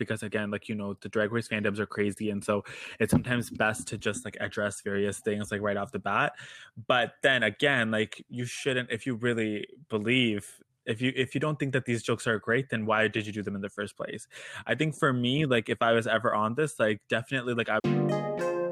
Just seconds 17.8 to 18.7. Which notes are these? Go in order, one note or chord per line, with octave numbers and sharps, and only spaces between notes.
D3 G3 A#3 B3 F4
G#4 D#5
F3 F4 C5